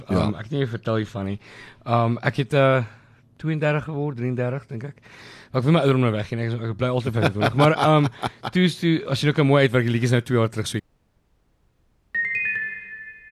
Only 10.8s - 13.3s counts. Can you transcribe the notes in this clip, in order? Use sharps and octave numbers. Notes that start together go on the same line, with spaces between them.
A#6
C7
D#7
A6
A6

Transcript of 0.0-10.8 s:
Um Ja. ek het nie vertel hiervan nie. Um ek het uh 32 geword, 33 dink ek. Maar ek wil my ouderdom nou weg en ek, ek bly altyd 25. maar um toe toe as jy nou kan mooi uitwerk, die liedjies nou 2 jaar terug so